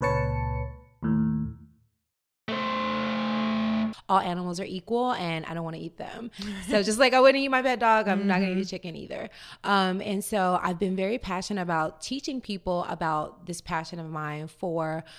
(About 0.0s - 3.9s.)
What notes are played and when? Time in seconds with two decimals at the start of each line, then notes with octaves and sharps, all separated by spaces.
0.01 C#2 A#2 B4 C#5 A5 C#7
1.03 D#2 A2
2.49 A3 C5